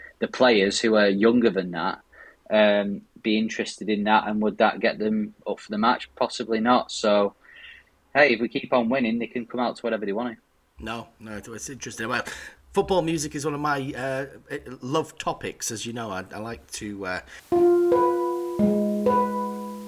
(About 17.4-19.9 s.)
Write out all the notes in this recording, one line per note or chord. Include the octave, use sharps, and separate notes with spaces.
F4
B4
G#3
B4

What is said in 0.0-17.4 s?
the players who are younger than that um, be interested in that, and would that get them up for the match? Possibly not. So, hey, if we keep on winning, they can come out to whatever they want to. No, no, it's interesting. Well, football music is one of my uh, love topics, as you know. I, I like to uh,